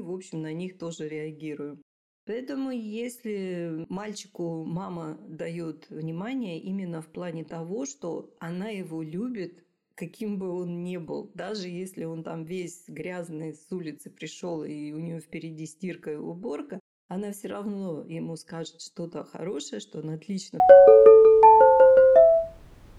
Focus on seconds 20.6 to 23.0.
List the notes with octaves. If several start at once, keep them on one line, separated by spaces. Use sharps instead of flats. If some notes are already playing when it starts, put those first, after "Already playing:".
Already playing: F#5
C#5
A4
A4
A4
A5
C5
C5
C5
E5